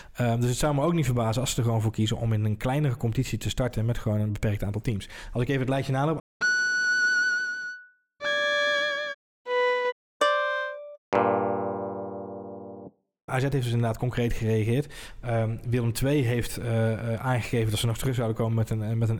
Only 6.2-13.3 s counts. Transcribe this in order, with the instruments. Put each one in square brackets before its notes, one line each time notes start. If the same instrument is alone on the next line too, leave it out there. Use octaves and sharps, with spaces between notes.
[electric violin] F#6
D5 G#6
[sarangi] B4
[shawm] C5 [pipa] D5
[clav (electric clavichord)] G2 A#2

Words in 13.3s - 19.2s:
AZ heeft dus inderdaad concreet gereageerd. Willem II heeft uh, aangegeven dat ze nog terug zouden komen met een, met een